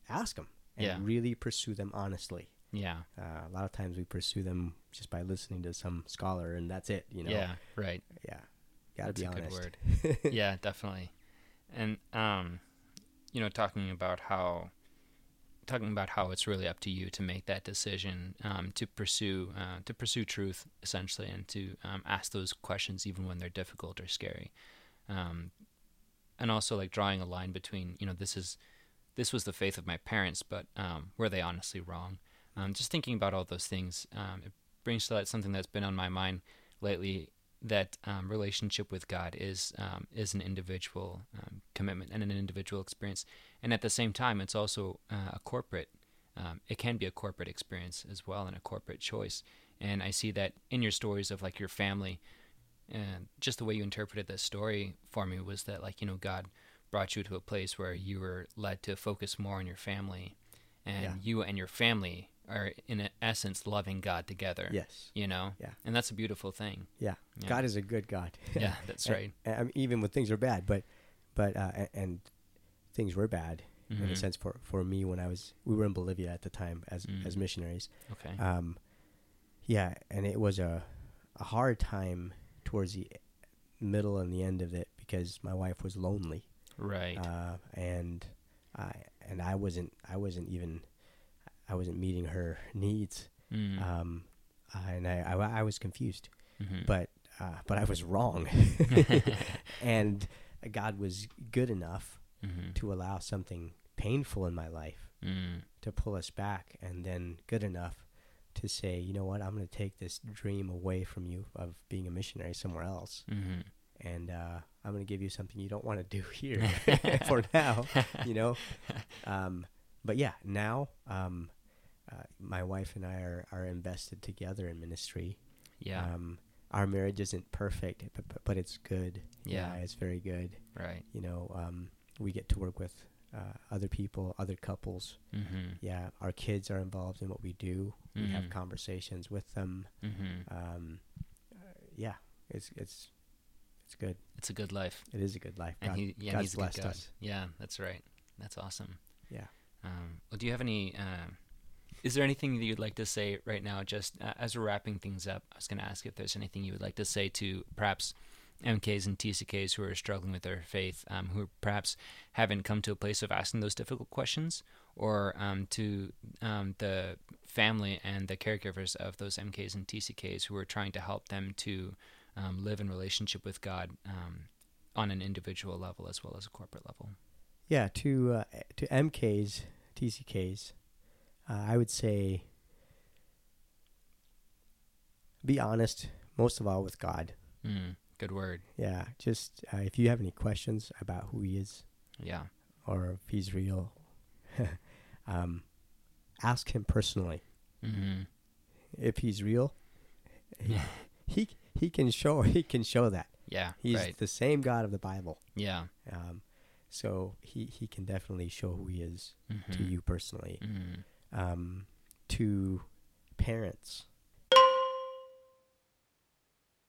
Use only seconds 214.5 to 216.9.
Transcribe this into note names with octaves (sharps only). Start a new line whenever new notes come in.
C5 C6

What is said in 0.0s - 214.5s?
Ask them and yeah. really pursue them honestly. Yeah. Uh, a lot of times we pursue them just by listening to some scholar, and that's it. You know. Yeah. Right. Yeah. Got to be honest. Good word. yeah, definitely. And um, you know, talking about how talking about how it's really up to you to make that decision um, to pursue uh, to pursue truth essentially, and to um, ask those questions even when they're difficult or scary, um, and also like drawing a line between you know this is this was the faith of my parents, but um, were they honestly wrong? Um, just thinking about all those things, um, it brings to light something that's been on my mind lately that um, relationship with God is um, is an individual um, commitment and an individual experience, and at the same time, it's also uh, a corporate. Um, it can be a corporate experience as well, and a corporate choice. And I see that in your stories of like your family, and just the way you interpreted this story for me was that like you know God brought you to a place where you were led to focus more on your family, and Yeah. you and your family are in essence loving God together. Yes. You know. Yeah. And that's a beautiful thing. Yeah. Yeah. God is a good God. Yeah, that's right. and, mean, even when things are bad, but but uh, and, and things were bad in a Mhm. sense for for me when I was we were in Bolivia at the time as Mm. as missionaries. Okay. Um, yeah, and it was a a hard time towards the middle and the end of it because my wife was lonely, right. uh, and I and I wasn't I wasn't even I wasn't meeting her needs, Mm. um, and I, I I was confused Mhm. but uh, but I was wrong, and God was good enough Mhm. to allow something painful in my life Mm. to pull us back, and then good enough to say, you know what, I'm going to take this dream away from you of being a missionary somewhere else, Mhm. and uh, I'm going to give you something you don't want to do here for now, you know. Um, but yeah, now um, uh, my wife and I are, are invested together in ministry. Yeah. Um, our marriage isn't perfect, but, but, but it's good. Yeah. it's very good. right. You know, um, we get to work with uh, other people, other couples. Mm-hmm. Yeah, our kids are involved in what we do. We have Mhm. conversations with them. Mm-hmm. Um, uh, yeah, it's it's it's good. It's a good life. It is a good life. And God, he, yeah, God's he's blessed God. us. Yeah, that's right. That's awesome. Yeah. Um, well, do you have any? Uh, is there anything that you'd like to say right now, just uh, as we're wrapping things up? I was going to ask if there's anything you would like to say to perhaps MKs and TCKs who are struggling with their faith, um, who perhaps haven't come to a place of asking those difficult questions, or um, to um, the family and the caregivers of those MKs and TCKs who are trying to help them to um, live in relationship with God um, on an individual level as well as a corporate level. Yeah, to uh, to MKs, TCKs, uh, I would say be honest most of all with God. Mm, good word. Yeah, just uh, if you have any questions about who He is Yeah. or if He's real, um, ask Him personally. hmm If He's real, he, he He can show He can show that Yeah. He's right. the same God of the Bible. Yeah. Um, so He He can definitely show who He is to Mhm. you personally. Mhm. Um, to parents,